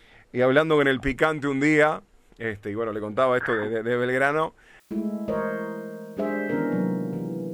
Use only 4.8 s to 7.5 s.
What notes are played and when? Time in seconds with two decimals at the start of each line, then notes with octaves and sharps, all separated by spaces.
4.91 G#3 A3 E4
5.28 E3 A#4 C5 C#5 D#5
6.17 G3 G#3 D4 G#4 C5 E5
6.49 D#3 E3 B3 C#4 D4 A#4
6.72 C3 F3 F#3 A#3
7.13 E3